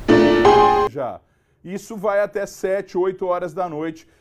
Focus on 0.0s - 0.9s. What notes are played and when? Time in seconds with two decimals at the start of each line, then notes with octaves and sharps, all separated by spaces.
0.08 A#2 A3 D4
0.45 G#4 G5 C6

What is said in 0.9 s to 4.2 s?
já. Isso vai até 7, 8 horas da noite.